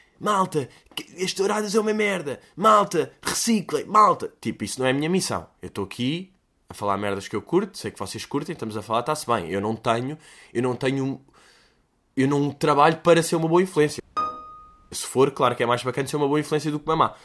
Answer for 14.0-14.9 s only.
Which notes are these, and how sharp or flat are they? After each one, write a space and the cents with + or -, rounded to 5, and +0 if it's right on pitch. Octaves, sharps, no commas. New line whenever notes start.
D#6 -5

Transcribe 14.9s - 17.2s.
Se for, claro que é mais bacana ser uma boa influência do que uma má.